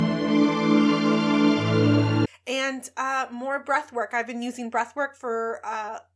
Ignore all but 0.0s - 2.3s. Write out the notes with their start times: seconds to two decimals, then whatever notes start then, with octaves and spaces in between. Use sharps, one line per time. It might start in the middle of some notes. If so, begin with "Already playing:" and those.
Already playing: E3 A3 D4 C6
0.25 D6
0.68 F6
1.56 A2 E3 A3 D4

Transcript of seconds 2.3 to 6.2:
And, uh, more breath work. I've been using breath work for, uh,